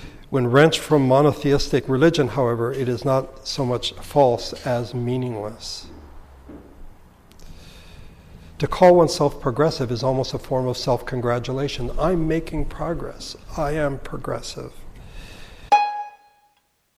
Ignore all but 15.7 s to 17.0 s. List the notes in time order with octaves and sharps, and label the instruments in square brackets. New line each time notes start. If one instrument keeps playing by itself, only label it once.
[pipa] G#5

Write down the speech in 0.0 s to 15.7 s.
When wrenched from monotheistic religion, however, it is not so much false as meaningless. To call oneself progressive is almost a form of self congratulation. I'm making progress. I am progressive.